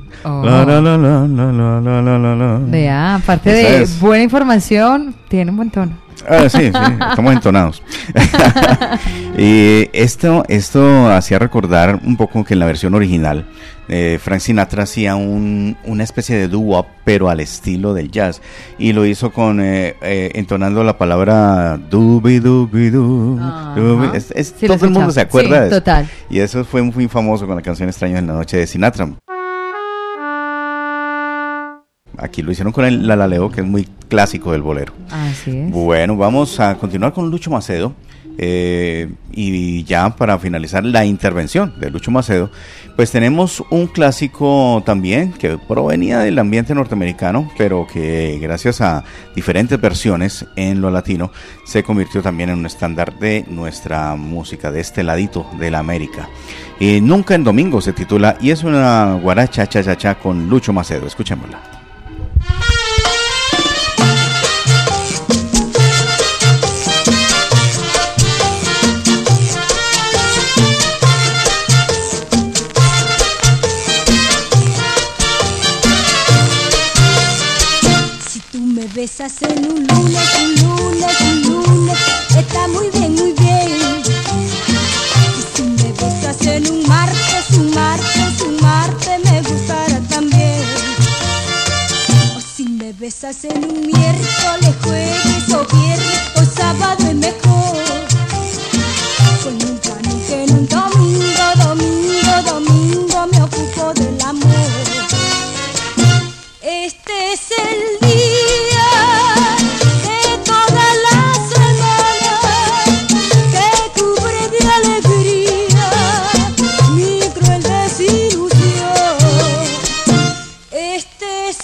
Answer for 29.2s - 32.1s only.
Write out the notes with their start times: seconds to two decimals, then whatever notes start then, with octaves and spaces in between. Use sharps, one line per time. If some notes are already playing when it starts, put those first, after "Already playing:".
29.30 F#4
29.74 G#4
30.16 D4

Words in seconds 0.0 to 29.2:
La, la, la, la, la, la, la, la, aparte de buena información, tiene un buen tono. Ah, sí, sí, estamos entonados. y esto, esto hacía recordar un poco que en la versión original eh, Frank Sinatra hacía un- una especie de doo-wop, pero al estilo del jazz. Y lo hizo con eh, eh, entonando la palabra dooby dooby doo. Es- es- Sí, todo el mundo se acuerda Sí, de eso. total. Y eso fue muy famoso con la canción Extraños en la Noche de Sinatra.